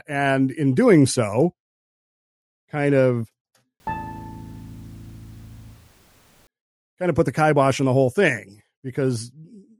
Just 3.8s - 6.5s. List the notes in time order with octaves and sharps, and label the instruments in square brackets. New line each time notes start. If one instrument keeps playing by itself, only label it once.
[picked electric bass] E1 A1 E2 [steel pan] A5